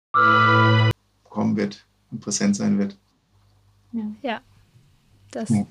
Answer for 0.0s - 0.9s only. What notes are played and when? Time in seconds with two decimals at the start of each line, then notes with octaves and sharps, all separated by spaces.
0.14 A2 B4 B5 D6 E6 F6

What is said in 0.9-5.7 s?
kommen wird und präsent sein wird. Ja. ja. Das ja.